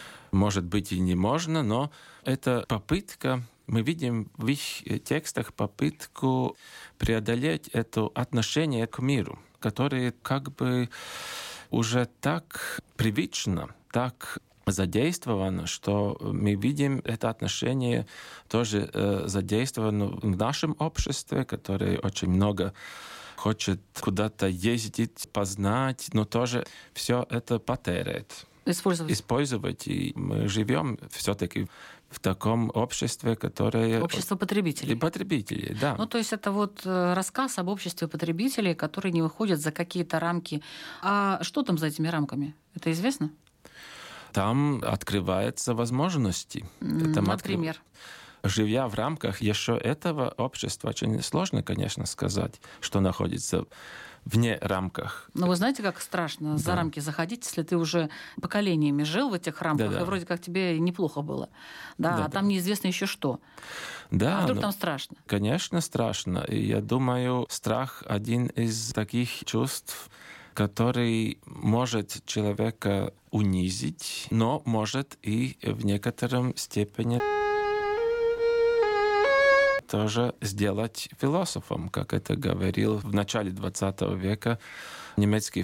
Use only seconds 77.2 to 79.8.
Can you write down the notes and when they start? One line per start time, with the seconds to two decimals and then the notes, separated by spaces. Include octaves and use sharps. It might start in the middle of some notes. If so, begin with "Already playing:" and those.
Already playing: G#4
77.97 A#4
78.40 A#4
78.82 G#4
79.24 C#5